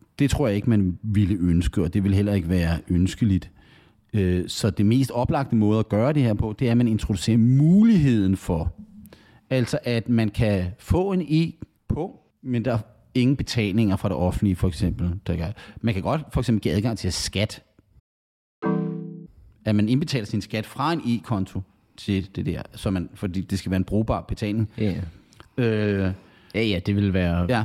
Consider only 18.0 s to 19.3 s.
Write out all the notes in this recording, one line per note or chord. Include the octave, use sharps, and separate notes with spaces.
E3 G3 C4 E4 A4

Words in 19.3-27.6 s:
at man indbetaler sin skat fra en e-konto, til det der, så man, fordi det skal være en brugbar betaling. Ja. Øh, Ja, ja, det vil være ja.